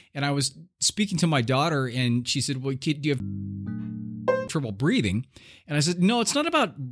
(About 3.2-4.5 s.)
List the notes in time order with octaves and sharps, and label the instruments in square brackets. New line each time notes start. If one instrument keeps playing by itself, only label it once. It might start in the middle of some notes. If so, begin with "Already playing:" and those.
Already playing: [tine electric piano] G2 D3 G3 C4 D#4
A#2 F#3 A3 D4
[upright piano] C5